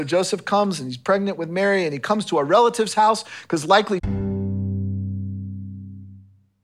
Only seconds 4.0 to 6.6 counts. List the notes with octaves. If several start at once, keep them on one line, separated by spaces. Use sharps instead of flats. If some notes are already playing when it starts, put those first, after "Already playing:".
G2 C3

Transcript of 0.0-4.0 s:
Joseph comes and he's pregnant with Mary and he comes to a relative's house because likely